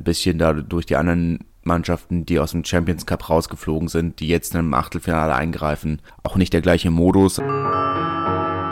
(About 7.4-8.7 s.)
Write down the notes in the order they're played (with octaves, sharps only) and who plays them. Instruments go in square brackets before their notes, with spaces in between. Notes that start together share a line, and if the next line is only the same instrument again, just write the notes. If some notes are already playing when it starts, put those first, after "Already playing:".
Already playing: [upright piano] G#1 C#3 G#3
[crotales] D6
[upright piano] F#2
[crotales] E6
[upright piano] E3
F#2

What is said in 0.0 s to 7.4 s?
bisschen da durch die anderen Mannschaften, die aus dem Champions Cup rausgeflogen sind, die jetzt im Achtelfinale eingreifen. Auch nicht der gleiche Modus,